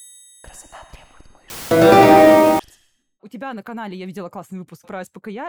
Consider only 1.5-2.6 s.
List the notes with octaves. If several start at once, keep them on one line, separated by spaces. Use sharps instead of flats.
E3
G3
G4
D#4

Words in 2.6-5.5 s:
у тебя на канале я видела классный выпуск про СПКЯ.